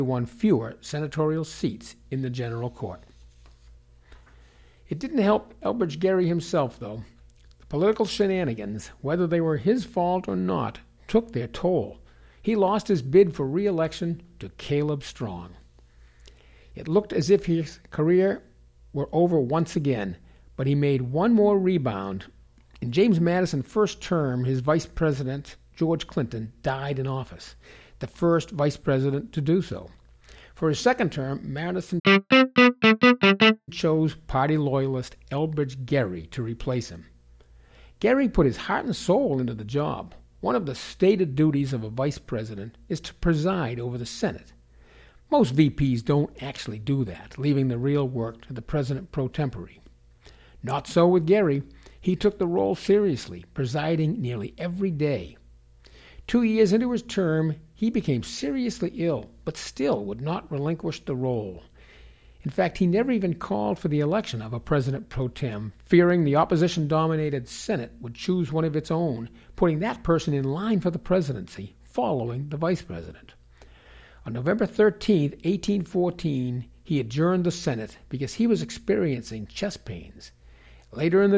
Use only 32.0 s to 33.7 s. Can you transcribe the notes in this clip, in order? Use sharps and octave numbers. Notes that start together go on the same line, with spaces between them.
G3
C4
B3
A3
B3
G3
A3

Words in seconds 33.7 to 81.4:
chose party loyalist Elbridge Gerry to replace him. Gerry put his heart and soul into the job. One of the stated duties of a vice president is to preside over the Senate. Most VPs don't actually do that, leaving the real work to the president pro tempore. Not so with Gerry. He took the role seriously, presiding nearly every day. Two years into his term, he became seriously ill, but still would not relinquish the role. In fact, he never even called for the election of a president pro tem, fearing the opposition dominated Senate would choose one of its own, putting that person in line for the presidency, following the vice president. On November 13, 1814, he adjourned the Senate because he was experiencing chest pains. Later in the